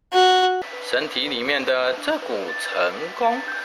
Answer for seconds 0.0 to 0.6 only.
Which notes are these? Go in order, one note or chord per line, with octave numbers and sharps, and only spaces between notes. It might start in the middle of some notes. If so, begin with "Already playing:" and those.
F#4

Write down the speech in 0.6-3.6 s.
身体里面的这股成功